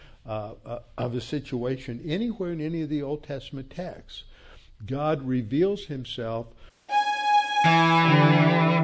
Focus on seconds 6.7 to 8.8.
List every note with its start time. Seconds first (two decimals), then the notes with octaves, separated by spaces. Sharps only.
6.92 G#5
7.65 E3
8.07 D3 G3